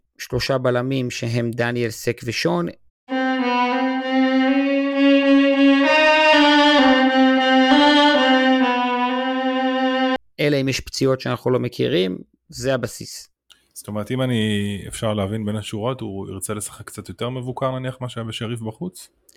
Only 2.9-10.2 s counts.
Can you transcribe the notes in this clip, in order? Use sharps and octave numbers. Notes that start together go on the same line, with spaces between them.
C4
B3
C4
C4
C#4
C#4
C#4
C#4
D#4
D4
C4
C4
C4
D4
C4
B3
C4